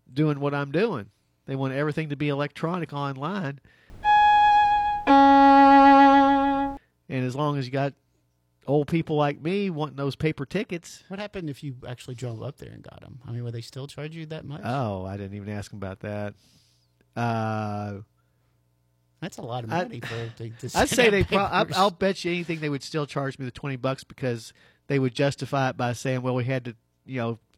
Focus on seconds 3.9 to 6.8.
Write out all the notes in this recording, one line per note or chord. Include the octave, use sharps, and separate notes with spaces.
G#5
C#4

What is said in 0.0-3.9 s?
doing what I'm doing. They want everything to be electronic online,